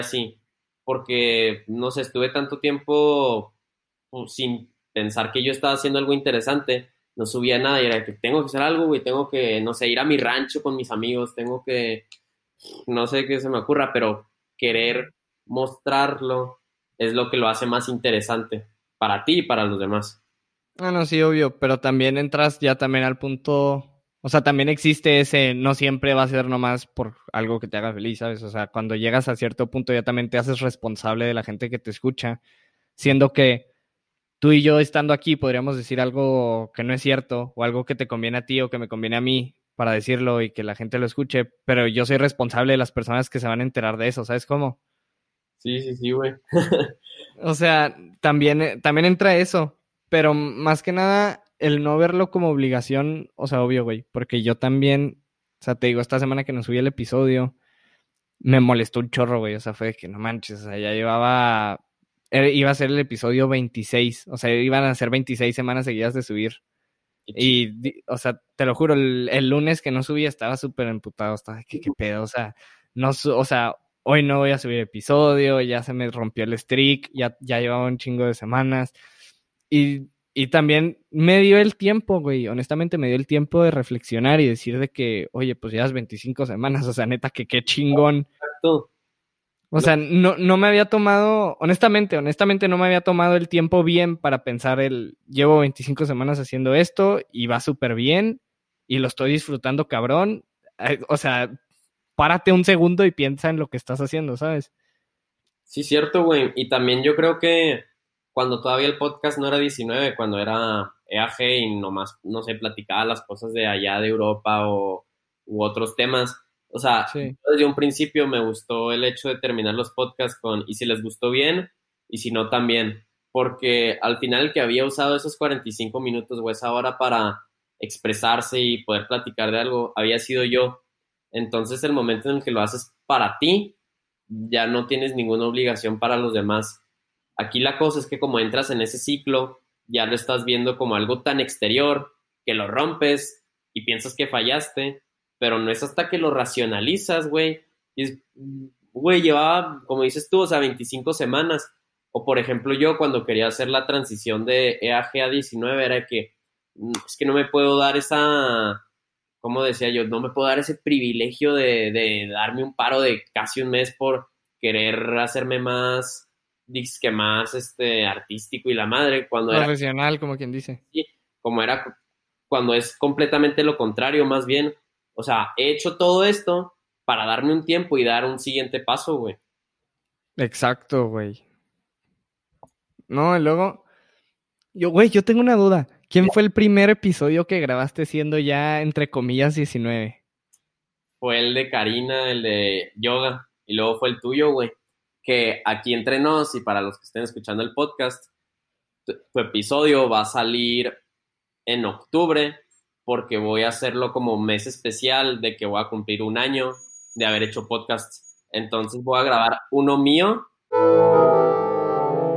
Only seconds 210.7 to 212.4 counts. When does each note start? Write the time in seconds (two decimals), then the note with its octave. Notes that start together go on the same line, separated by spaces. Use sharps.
210.72 A2 A4 B4
210.91 E3
211.11 C3 G#4 A#4
211.30 E3 G4 A4
211.50 G#2
211.69 D#3
211.88 C#3
212.09 E3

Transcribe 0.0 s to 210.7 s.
así, porque, no sé, estuve tanto tiempo pues, sin pensar que yo estaba haciendo algo interesante, no subía nada y era que tengo que hacer algo, güey, tengo que, no sé, ir a mi rancho con mis amigos, tengo que, no sé qué se me ocurra, pero querer mostrarlo es lo que lo hace más interesante para ti y para los demás. Ah, no, sí, obvio, pero también entras ya también al punto, o sea, también existe ese, no siempre va a ser nomás por algo que te haga feliz, ¿sabes? O sea, cuando llegas a cierto punto ya también te haces responsable de la gente que te escucha, siendo que tú y yo estando aquí podríamos decir algo que no es cierto o algo que te conviene a ti o que me conviene a mí para decirlo y que la gente lo escuche, pero yo soy responsable de las personas que se van a enterar de eso, ¿sabes cómo? Sí, sí, sí, güey. o sea, también, también entra eso. Pero más que nada, el no verlo como obligación, o sea, obvio, güey, porque yo también, o sea, te digo, esta semana que nos subí el episodio, me molestó un chorro, güey, o sea, fue de que no manches, o sea, ya llevaba, iba a ser el episodio 26, o sea, iban a ser 26 semanas seguidas de subir. Y, o sea, te lo juro, el, lunes que no subía estaba súper emputado, estaba, ¿qué, qué pedo? O sea, no, o sea, hoy no voy a subir episodio, ya se me rompió el streak, ya, ya llevaba un chingo de semanas. Y, y también me dio el tiempo, güey, honestamente me dio el tiempo de reflexionar y decir de que, oye, pues ya es 25 semanas, o sea, neta, que qué chingón. Exacto. O sea, no, no me había tomado, honestamente, honestamente no me había tomado el tiempo bien para pensar el, llevo 25 semanas haciendo esto y va súper bien y lo estoy disfrutando cabrón. O sea, párate un segundo y piensa en lo que estás haciendo, ¿sabes? Sí, cierto, güey. Y también yo creo que cuando todavía el podcast no era 19, cuando era EAG y nomás, no sé, platicaba las cosas de allá de Europa o u otros temas. O sea, desde un principio me gustó el hecho de terminar los podcasts con y si les gustó bien y si no también, porque al final el que había usado esos 45 minutos o esa hora para expresarse y poder platicar de algo había sido yo. Entonces el momento en el que lo haces para ti, ya no tienes ninguna obligación para los demás Aquí la cosa es que como entras en ese ciclo, ya lo estás viendo como algo tan exterior que lo rompes y piensas que fallaste, pero no es hasta que lo racionalizas, güey. Y güey, llevaba, como dices tú, o sea, 25 semanas. O por ejemplo, yo cuando quería hacer la transición de EAG a 19 era que mm, es que no me puedo dar esa, como decía yo, no me puedo dar ese privilegio de, de darme un paro de casi un mes por querer hacerme más que más este, artístico y la madre. Cuando Profesional, como quien dice. Sí, como era cuando es completamente lo contrario, más bien. O sea, he hecho todo esto para darme un tiempo y dar un siguiente paso, güey. Exacto, güey. No, y luego. Yo, güey, yo tengo una duda. ¿Quién fue el primer episodio que grabaste siendo ya, entre comillas, 19? Fue el de Karina, el de yoga. Y luego fue el tuyo, güey que aquí entre nos y para los que estén escuchando el podcast, tu, episodio va a salir en octubre porque voy a hacerlo como mes especial de que voy a cumplir un año de haber hecho podcasts. Entonces voy a grabar uno mío